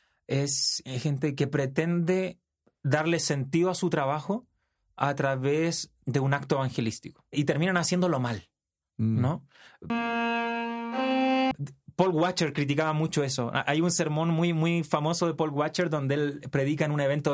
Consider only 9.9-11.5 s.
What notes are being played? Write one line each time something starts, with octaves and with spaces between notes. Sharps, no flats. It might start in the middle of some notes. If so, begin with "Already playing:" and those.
Already playing: A#3
C4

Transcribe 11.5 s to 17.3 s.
Paul Watcher criticaba mucho eso. Hay un sermón muy, muy famoso de Paul Watcher donde él predica en un evento